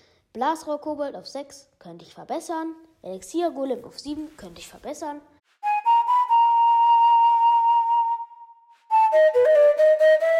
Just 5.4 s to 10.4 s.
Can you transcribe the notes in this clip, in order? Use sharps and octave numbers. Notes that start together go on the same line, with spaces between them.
G#5
A#5
B5
A#5
A5
D#5
B4
D#5
D5
D#5
D#5
E5